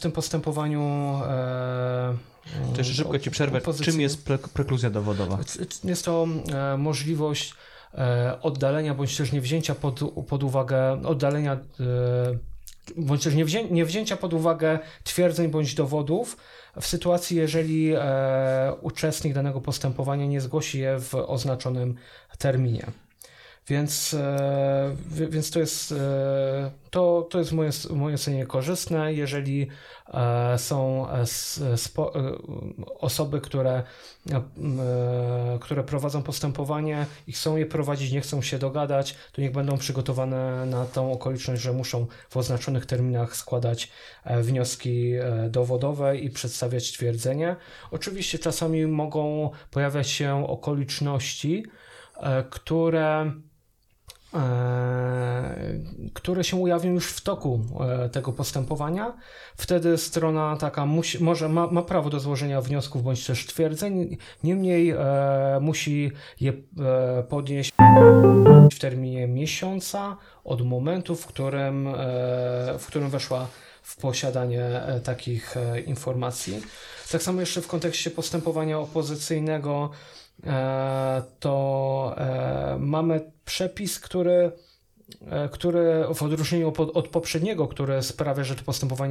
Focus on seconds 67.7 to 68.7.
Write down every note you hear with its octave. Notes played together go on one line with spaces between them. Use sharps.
A2 G3 C4 A5
C5
A#4
G4
D3 G3 A4